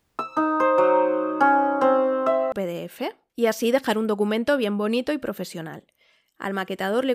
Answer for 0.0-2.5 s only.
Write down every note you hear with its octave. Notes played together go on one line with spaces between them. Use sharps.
E6
D#4
C5
F#3
C#4
C4
E5